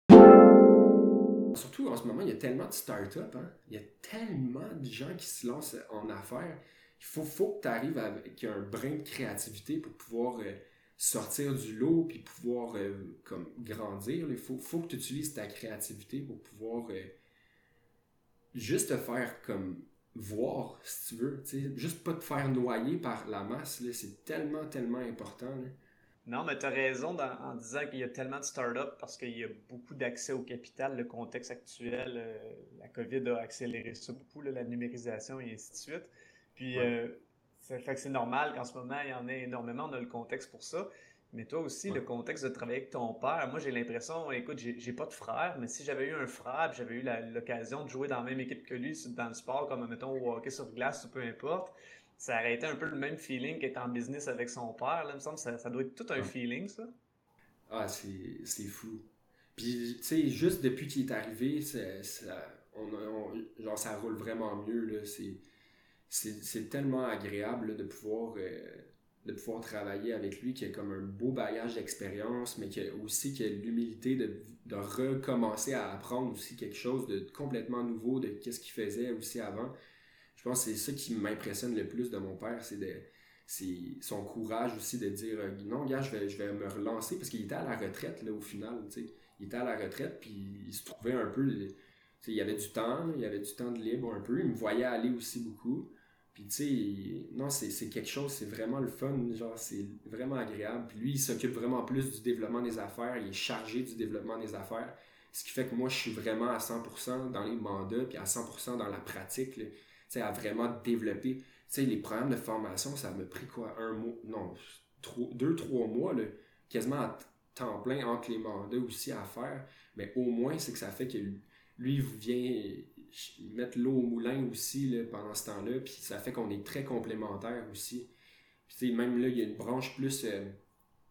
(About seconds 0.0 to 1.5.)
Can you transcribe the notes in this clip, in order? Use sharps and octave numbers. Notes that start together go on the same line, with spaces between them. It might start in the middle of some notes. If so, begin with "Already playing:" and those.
G3 G#3 A#3 C4 F4 A4